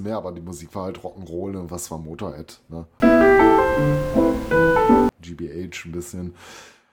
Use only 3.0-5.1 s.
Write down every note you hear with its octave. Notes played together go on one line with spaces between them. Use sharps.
B3 E4
G4
E4 G4 A4
C5
D3
A3 C4 E4 B4
E3 B4
A4
B3 D4 G4